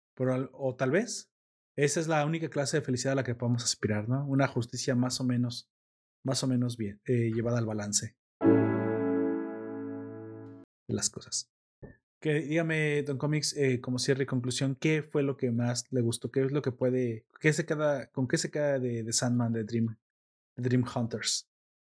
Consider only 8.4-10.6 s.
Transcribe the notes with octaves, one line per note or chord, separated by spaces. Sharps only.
A2 G3 C#4 E4 A4